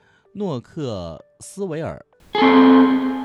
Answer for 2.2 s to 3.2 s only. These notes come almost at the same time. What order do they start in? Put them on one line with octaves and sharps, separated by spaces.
G#4 A4 C4